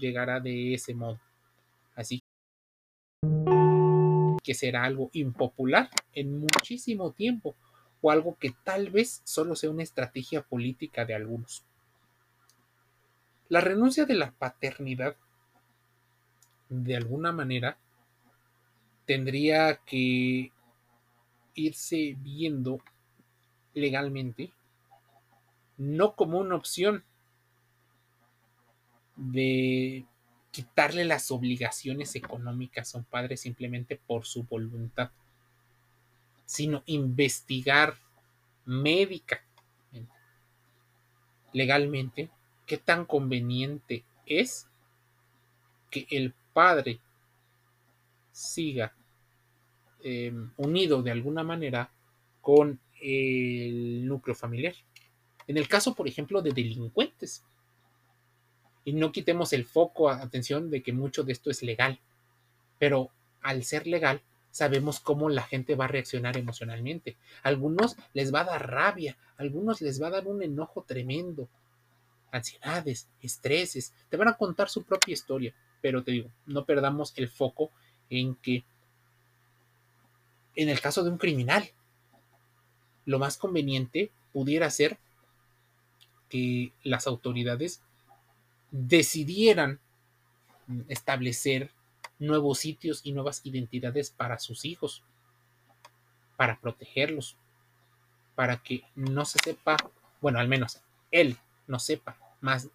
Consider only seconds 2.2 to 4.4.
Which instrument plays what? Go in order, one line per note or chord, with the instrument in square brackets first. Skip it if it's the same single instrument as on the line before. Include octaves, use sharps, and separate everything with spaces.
[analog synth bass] D#3
[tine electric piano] F#4 A5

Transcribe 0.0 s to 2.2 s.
llegará de ese modo. Así